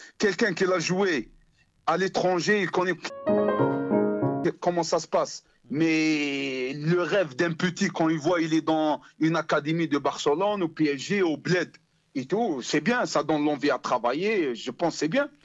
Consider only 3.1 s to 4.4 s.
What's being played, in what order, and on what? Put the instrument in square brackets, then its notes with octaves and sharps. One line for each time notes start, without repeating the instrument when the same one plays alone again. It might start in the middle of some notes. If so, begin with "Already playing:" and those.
Already playing: [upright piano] C#5
[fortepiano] G#3 D#4 [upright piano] D#5
[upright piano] C#5
C5
[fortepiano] C#3 [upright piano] A#4
[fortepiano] G#3 D#4
C#3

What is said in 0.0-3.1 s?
quelqu'un qui l'a joué à l'étranger, il connaît